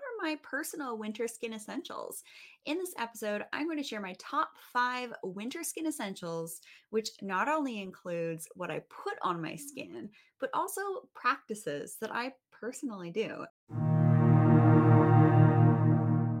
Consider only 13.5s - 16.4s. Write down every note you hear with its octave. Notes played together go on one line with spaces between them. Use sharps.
A#2 D#3